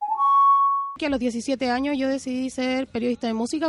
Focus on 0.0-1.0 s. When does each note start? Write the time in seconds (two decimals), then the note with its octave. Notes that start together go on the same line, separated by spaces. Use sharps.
0.02 G#5
0.09 A5
0.17 C#6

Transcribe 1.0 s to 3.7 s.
que a los 17 años yo decidí ser periodista de música